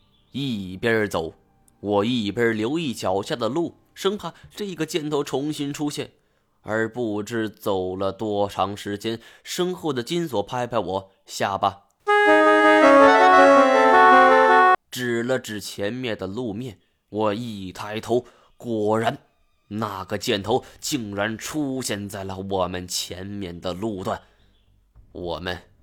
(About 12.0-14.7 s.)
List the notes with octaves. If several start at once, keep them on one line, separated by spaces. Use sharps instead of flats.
G#4
D#4
G#4
D#4
C#4 E5
A4
F#5
E5
F#4 F#5
E5
C#4
C4
A4
F#4
C4
A4
F#4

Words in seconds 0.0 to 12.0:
一边走，我一边留意脚下的路。生怕这个箭头重新出现，而不知走了多长时间，身后的金锁拍拍我下巴，